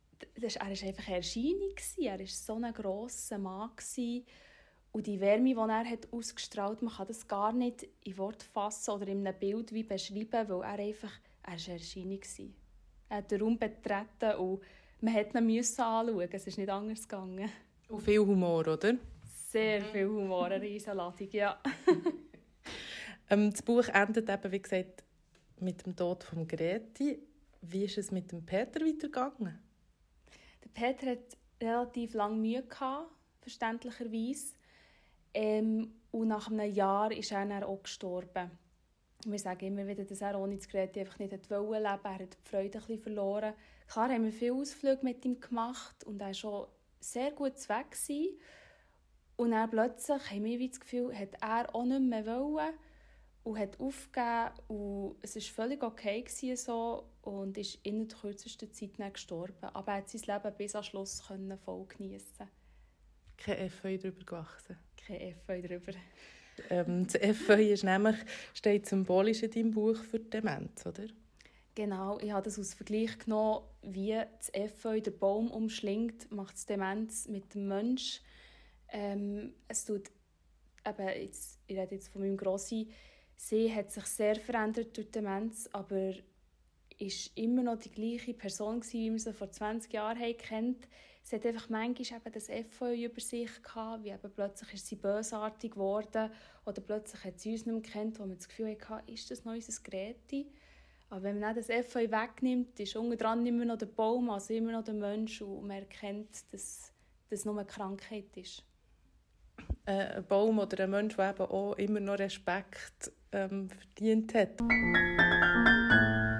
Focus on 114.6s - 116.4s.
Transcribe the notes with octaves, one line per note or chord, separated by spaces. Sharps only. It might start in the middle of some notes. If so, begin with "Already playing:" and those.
Already playing: A#3
B6 C#7
F3
G#6 A#6
F3 G6 A6
G#6
F6 G6
A#3
G6 A6
A2 F#6 G#6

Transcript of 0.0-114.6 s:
das, er war einfach eine Erscheinung. Er war so ein grosser Mann. Und die Wärme, die er hat ausgestrahlt man kann das gar nicht in Wort fassen oder in einem Bild wie beschreiben, weil er einfach er eine Erscheinung war. Er hat den Raum betreten und man musste ihn anschauen. Es ist nicht anders gegangen. Und viel Humor, oder? Sehr viel Humor, eine Riesenladung, ja. ähm, das Buch endet eben, wie gesagt, mit dem Tod von Greti. Wie ist es mit dem Peter weitergegangen? Der Peter hat relativ lange Mühe gehabt, verständlicherweise. Ähm, und nach einem Jahr ist er auch gestorben. Wir sagen immer wieder, dass er ohne das Gerät einfach nicht leben wollte. Er hat die Freude ein bisschen verloren. Klar haben wir viele Ausflüge mit ihm gemacht und er war schon sehr gut weg. Und dann plötzlich haben wir das Gefühl, hat er auch nicht mehr wollen und hat aufgegeben und es war völlig okay so und ist in der kürzesten Zeit gestorben. Aber er hat sein Leben bis am Schluss voll geniessen. Kein Efeu drüber gewachsen. Kein Efeu drüber. Ähm, das Efeu ist nämlich, steht symbolisch in deinem Buch für Demenz, oder? Genau, ich habe das als Vergleich genommen, wie das Efeu der Baum umschlingt, macht es Demenz mit dem Mensch. Ähm, es tut, eben, jetzt, ich rede jetzt von meinem Grossi, sie hat sich sehr verändert durch Demenz, aber ist immer noch die gleiche Person gewesen, wie wir sie vor 20 Jahren kennt. Sie hat einfach manchmal eben das FOI über sich gehabt, wie eben plötzlich ist sie bösartig geworden oder plötzlich hat sie uns nicht mehr kennt, wo man das Gefühl hatte, ist das noch unser Gerät? Aber wenn man das FOI wegnimmt, ist unten dran immer noch der Baum, also immer noch der Mensch und man erkennt, dass das nur eine Krankheit ist. Äh, ein Baum oder ein Mensch, der eben auch immer noch Respekt ähm, verdient hat.